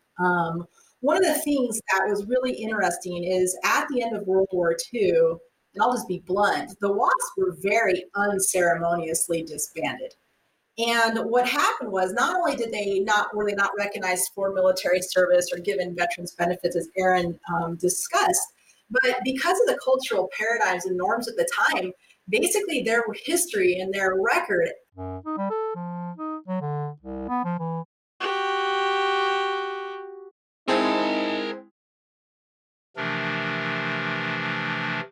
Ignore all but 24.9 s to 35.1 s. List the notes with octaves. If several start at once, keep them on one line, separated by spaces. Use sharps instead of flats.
F#2
D#4
G3
A4
F3
D#4
F#3
D3
C2
B3
F3
E3
F#4 G4
G#3 C4 D#4 E4 G#4 A#4 A5
C3 E3 F3 A3 D4 A#4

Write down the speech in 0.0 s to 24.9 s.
Um, one of the things that was really interesting is at the end of World War II, I'll just be blunt, the WASP were very unceremoniously disbanded. And what happened was not only did they not were they not recognized for military service or given veterans benefits, as Erin um, discussed, but because of the cultural paradigms and norms at the time, basically their history and their record,